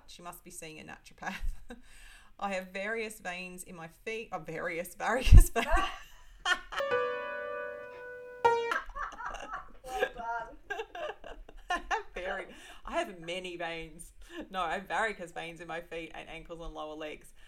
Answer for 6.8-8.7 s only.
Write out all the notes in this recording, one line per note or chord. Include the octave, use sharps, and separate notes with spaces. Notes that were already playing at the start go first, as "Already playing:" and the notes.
Already playing: C#5 D5
B4
A#4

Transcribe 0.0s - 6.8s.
She must be seeing a naturopath. I have various veins in my feet, oh, various varicose veins.